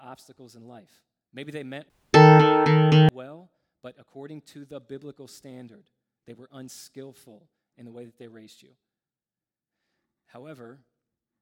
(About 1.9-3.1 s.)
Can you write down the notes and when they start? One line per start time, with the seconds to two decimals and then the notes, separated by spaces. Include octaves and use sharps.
2.14 D#3 A4
2.39 D#3
2.66 D#3
2.92 D#3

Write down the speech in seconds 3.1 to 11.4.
well, but according to the biblical standard, they were unskillful in the way that they raised you. However,